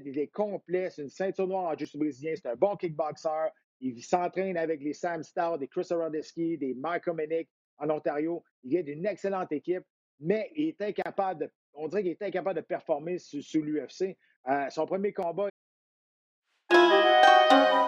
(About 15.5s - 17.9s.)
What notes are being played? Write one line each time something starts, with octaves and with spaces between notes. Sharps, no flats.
G#3 E4 F4 G#5
G4 D#5
F#5
F#4 G5
G3 C4 C#4 F#5
B5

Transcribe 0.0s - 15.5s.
Il est complet. C'est une ceinture noire en jiu brésilien. C'est un bon kickboxer. Il s'entraîne avec les Sam Starr, des Chris Arondeski, des Mike Omenick en Ontario. Il vient d'une excellente équipe, mais il est incapable de on dirait qu'il était incapable de performer sous, l'UFC. Euh, son premier combat,